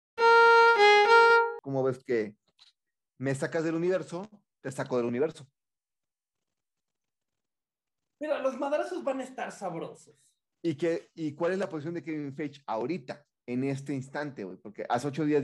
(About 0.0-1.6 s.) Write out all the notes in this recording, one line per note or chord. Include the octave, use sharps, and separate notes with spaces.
A#4
G#4
A#4